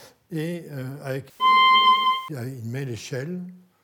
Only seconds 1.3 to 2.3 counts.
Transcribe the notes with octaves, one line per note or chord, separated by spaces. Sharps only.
C6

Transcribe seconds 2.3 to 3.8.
il met l'échelle.